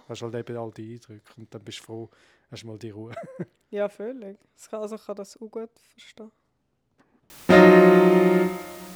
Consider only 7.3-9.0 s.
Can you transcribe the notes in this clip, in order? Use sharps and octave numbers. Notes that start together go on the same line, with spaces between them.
F3 F#3 D#4 F4